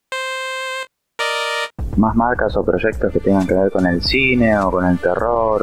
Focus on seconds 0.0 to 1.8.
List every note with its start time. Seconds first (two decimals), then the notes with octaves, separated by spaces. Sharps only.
0.12 C5
1.19 A#4 D5 D#5